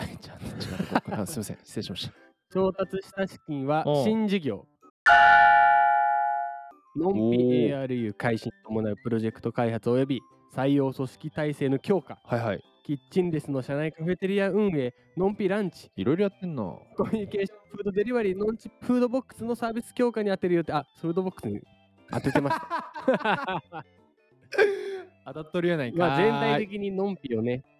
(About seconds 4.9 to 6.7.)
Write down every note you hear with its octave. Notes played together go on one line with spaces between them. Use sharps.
F5 G#5 F6 F#6 A6